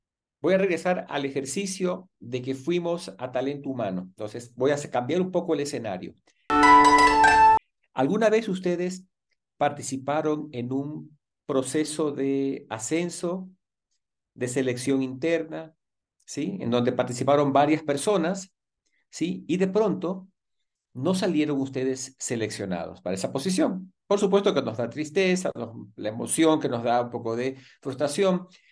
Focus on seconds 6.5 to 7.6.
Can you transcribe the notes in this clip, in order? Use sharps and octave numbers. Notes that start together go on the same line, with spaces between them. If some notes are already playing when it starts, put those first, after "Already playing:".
Already playing: D4 F#4 A4
B5
B5
B5
A5
G5
A5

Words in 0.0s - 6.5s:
Voy a regresar al ejercicio de que fuimos a talento humano. Entonces, voy a cambiar un poco el escenario.